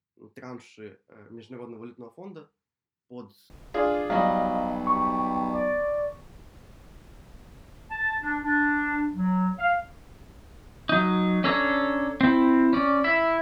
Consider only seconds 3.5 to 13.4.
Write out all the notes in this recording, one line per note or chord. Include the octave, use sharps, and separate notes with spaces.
D4 F4 G#4
B1 F#3 G3 D#5 F5
G4 C#6
D5
A5
D4
D4
F#3
F5
F#3 D#4
C#4 D4 A4 C#5 A#5
C4 E4
C#4 D5
E4 E5